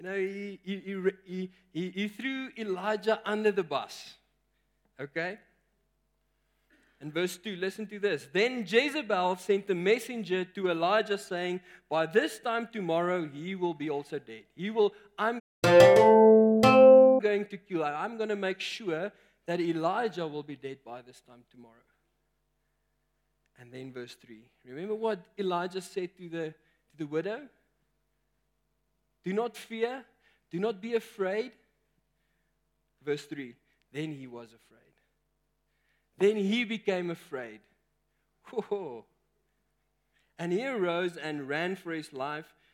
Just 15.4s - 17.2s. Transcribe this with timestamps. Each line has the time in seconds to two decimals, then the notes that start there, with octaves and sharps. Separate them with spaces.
15.64 F3
15.80 G3
15.96 A3
16.63 C4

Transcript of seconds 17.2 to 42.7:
going to kill, I'm going to make sure that Elijah will be dead by this time tomorrow. And then verse 3. Remember what Elijah said to the, to the widow? Do not fear, do not be afraid. Verse 3. Then he was afraid. Then he became afraid Whoa. And he arose and ran for his life